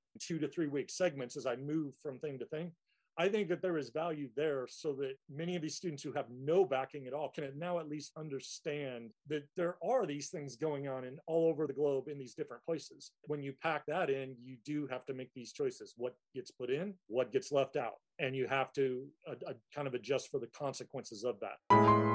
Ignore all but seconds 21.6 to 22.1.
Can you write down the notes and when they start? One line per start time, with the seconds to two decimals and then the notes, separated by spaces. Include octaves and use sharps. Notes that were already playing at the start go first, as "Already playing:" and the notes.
21.70 A2 G#3 B5
21.88 C6